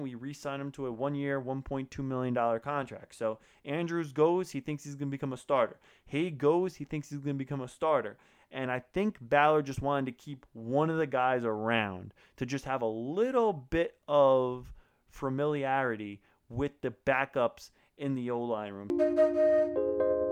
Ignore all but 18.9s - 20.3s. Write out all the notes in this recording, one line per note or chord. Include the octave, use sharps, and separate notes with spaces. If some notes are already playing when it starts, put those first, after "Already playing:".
Already playing: D4 F4
D#5
D#5
D#5
G#4 C5
C5 D#5